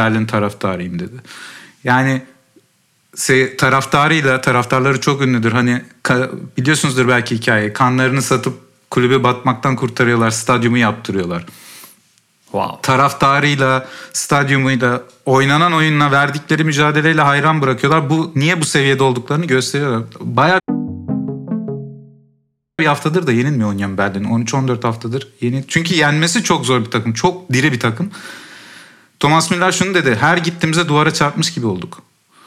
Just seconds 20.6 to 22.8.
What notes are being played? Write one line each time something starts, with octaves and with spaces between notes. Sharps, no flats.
D#3 G3 B3 D4
F#2
C#3 E3 G#3 C4
C#3
F3 A3
C#3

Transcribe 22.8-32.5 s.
bir haftadır da yenilmiyor Union Berlin. 13-14 haftadır yeni. Çünkü yenmesi çok zor bir takım. Çok diri bir takım. Thomas Müller şunu dedi. Her gittiğimizde duvara çarpmış gibi olduk.